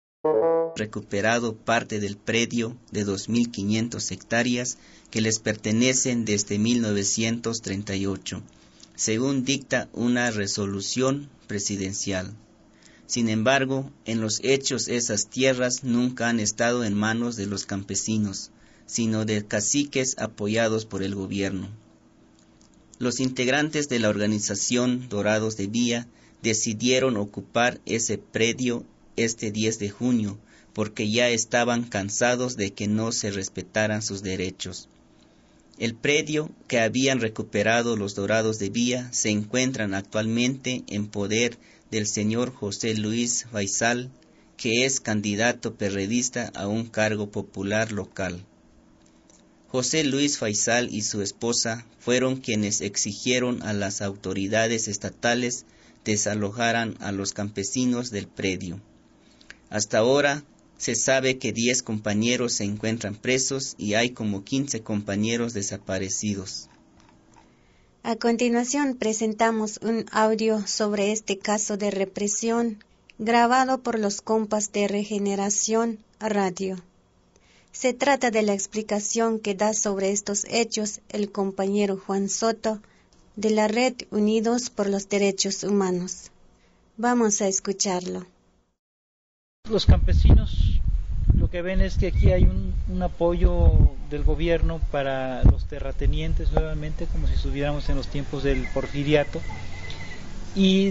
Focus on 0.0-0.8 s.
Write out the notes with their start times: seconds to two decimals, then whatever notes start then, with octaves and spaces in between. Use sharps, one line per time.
0.24 D#3
0.33 A2
0.41 E3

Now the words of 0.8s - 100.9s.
recuperado parte del predio de 2.500 hectáreas que les pertenecen desde 1938, según dicta una resolución presidencial. Sin embargo, en los hechos esas tierras nunca han estado en manos de los campesinos, sino de caciques apoyados por el gobierno. Los integrantes de la organización Dorados de Vía decidieron ocupar ese predio este 10 de junio porque ya estaban cansados de que no se respetaran sus derechos. El predio que habían recuperado los Dorados de Vía se encuentran actualmente en poder del señor José Luis Faisal, que es candidato perredista a un cargo popular local. José Luis Faisal y su esposa fueron quienes exigieron a las autoridades estatales desalojaran a los campesinos del predio. Hasta ahora se sabe que 10 compañeros se encuentran presos y hay como 15 compañeros desaparecidos. A continuación presentamos un audio sobre este caso de represión grabado por los compas de Regeneración Radio. Se trata de la explicación que da sobre estos hechos el compañero Juan Soto de la Red Unidos por los Derechos Humanos. Vamos a escucharlo. Los campesinos lo que ven es que aquí hay un, apoyo del gobierno para los terratenientes nuevamente, como si estuviéramos en los tiempos del porfiriato. Y